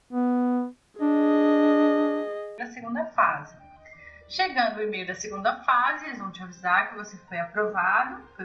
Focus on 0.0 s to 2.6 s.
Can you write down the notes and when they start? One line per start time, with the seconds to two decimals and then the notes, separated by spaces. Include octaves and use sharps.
0.13 B3
1.01 D4 G#4 D#5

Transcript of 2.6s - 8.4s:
da segunda fase. Chegando o e-mail da segunda fase, eles vão te avisar que você foi aprovado, foi